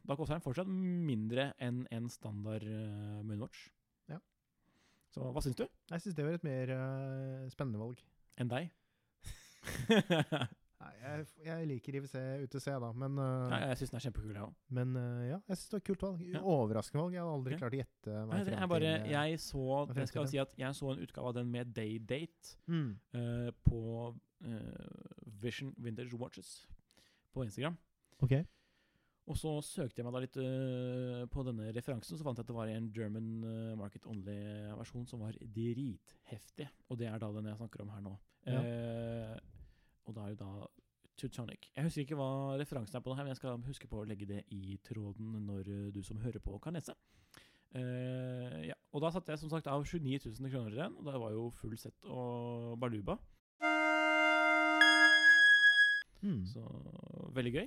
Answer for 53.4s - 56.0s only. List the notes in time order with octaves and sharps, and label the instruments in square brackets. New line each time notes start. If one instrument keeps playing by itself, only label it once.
[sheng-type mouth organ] D#4 F5
[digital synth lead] G#6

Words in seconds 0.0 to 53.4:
Da koster den fortsatt mindre enn en standard uh, Moonwatch. Ja. Så hva syns du? Jeg syns det var et mer uh, spennende valg. Enn deg? Nei, jeg, jeg liker IWC UTC, da, men, uh, Nei, jeg syns den er kjempekul, jeg òg. men eh, ja, jeg syns det var et kult valg. Ja. Overraskende valg. Jeg hadde aldri Ja. klart å gjette meg Nei, det frem bare, til eh, jeg så Jeg skal si at jeg så en utgave av den med day-date mm. eh, på eh, Vision Vintage Watches på Instagram. Ok. Og så søkte jeg meg da litt eh, på denne referansen, så fant jeg at det var en German eh, Market Only-versjon som var dritheftig. Og det er da den jeg snakker om her nå. Ja. Eh, og da er jo da Teutonic. Jeg husker ikke hva referansen er på det her, men jeg skal huske på å legge det i tråden når eh, du som hører på, kan lese. Eh, ja. Og da satte jeg som sagt av 29 000 kroner i den, og det var jo full sett og baluba.